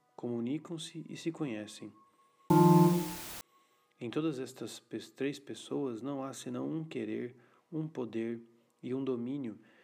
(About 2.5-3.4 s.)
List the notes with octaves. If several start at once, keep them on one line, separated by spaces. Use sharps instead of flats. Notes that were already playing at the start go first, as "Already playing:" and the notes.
Already playing: D#3 F3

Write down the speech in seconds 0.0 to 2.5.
comunicam-se e se conhecem.